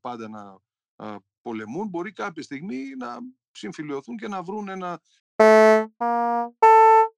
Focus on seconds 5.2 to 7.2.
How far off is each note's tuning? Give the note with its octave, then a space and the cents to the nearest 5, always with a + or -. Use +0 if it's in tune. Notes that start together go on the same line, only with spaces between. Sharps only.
A3 -15
A#3 +25
A4 +15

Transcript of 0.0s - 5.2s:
πάντα να πολεμούν. Μπορεί κάποια στιγμή να συμφιλειωθούν και να βρουν ένα